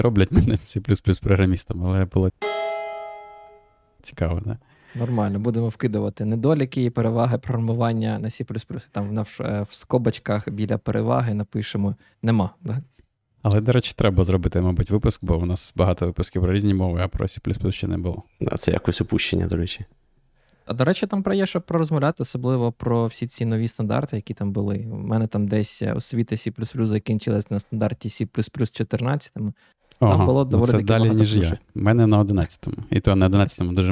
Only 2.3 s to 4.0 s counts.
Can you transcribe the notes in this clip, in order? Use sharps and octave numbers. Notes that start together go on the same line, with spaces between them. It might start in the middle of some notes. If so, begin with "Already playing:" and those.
G#4 D#5 E5